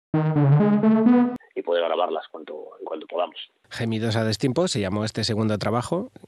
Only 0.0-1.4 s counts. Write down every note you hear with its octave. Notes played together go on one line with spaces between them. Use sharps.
D#3
D3
C#3
D3
G#3
A3
B3